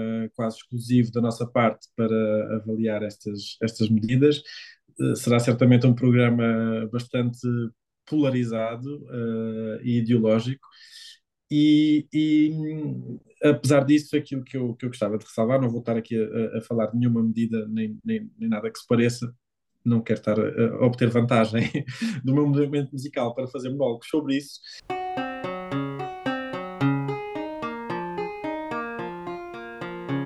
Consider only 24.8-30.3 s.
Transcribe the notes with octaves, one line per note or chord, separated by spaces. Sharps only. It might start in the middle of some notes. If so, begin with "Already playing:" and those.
F#4
C4
F#3
C#3
F#4
C4
F#3
C#3
G#4
D#4
A#3
F3
G#4
D#4
A#3
F3
F4
A#3
F3
C#3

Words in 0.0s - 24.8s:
quase exclusivo da nossa parte para avaliar estas, estas medidas. Uh, será certamente um programa bastante polarizado uh, e ideológico. E, e, apesar disso, aquilo que eu, que eu gostava de ressalvar, não vou estar aqui a, a falar de nenhuma medida nem, nem, nem, nada que se pareça, não quero estar a, obter vantagem do meu movimento musical para fazer monólogos sobre isso,